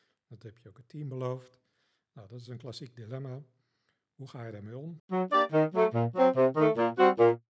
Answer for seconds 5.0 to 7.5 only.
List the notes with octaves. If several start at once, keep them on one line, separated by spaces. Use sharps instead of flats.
F#3
A#3 D4 G4 D5
D#3
F#3 A3
A#2
F#3 C4
C3
D#3 A3
A#2
G3 C4 F#4
A#2